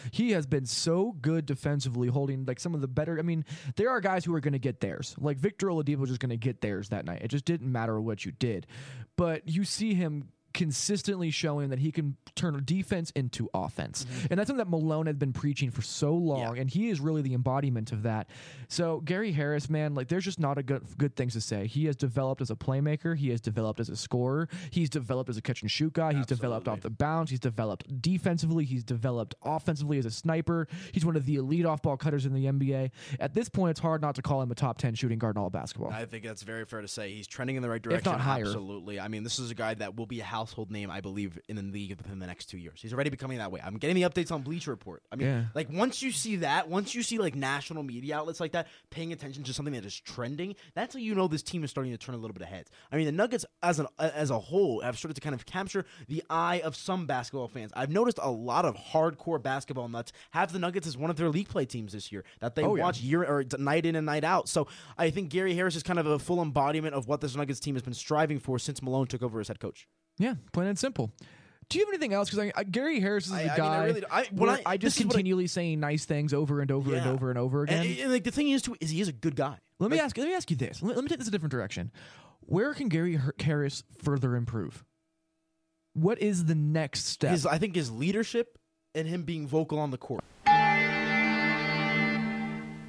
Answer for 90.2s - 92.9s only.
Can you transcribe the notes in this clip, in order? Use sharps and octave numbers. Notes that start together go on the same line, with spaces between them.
D#3 A3 D4 G4 G#5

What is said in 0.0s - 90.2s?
He has been so good defensively, holding like some of the better. I mean, there are guys who are going to get theirs. Like Victor Oladipo was just going to get theirs that night. It just didn't matter what you did, but you see him consistently showing that he can turn defense into offense. Mm-hmm. And that's something that Malone had been preaching for so long Yeah. and he is really the embodiment of that. So Gary Harris, man, like there's just not a good good things to say. He has developed as a playmaker, he has developed as a scorer, he's developed as a catch and shoot guy, he's developed off the bounce, he's developed defensively, he's developed offensively as a sniper. He's one of the elite off ball cutters in the NBA. At this point, it's hard not to call him a top 10 shooting guard in all of basketball. I think that's very fair to say. He's trending in the right direction. If not higher. Absolutely. I mean, this is a guy that will be a household name, I believe, in the league within the next two years. He's already becoming that way. I'm getting the updates on Bleacher Report. I mean, Yeah. like once you see that, once you see like national media outlets like that paying attention to something that is trending, that's how you know this team is starting to turn a little bit of heads. I mean, the Nuggets as an as a whole have started to kind of capture the eye of some basketball fans. I've noticed a lot of hardcore basketball nuts have the Nuggets as one of their league play teams this year that they Oh, yeah. watch year or night in and night out. So I think Gary Harris is kind of a full embodiment of what this Nuggets team has been striving for since Malone took over as head coach. Yeah, plain and simple. Do you have anything else? Because Gary Harris is I- a I mean, I guy really. I- when I- I, just what I- continually saying nice things over and over and over and over again. And, and, like the thing is, too, is he is a good guy. Let me ask. Let me ask you this. Let, let me take this a different direction. Where can Gary Harris further improve? What is the next step? His, I think his leadership and him being vocal on the court.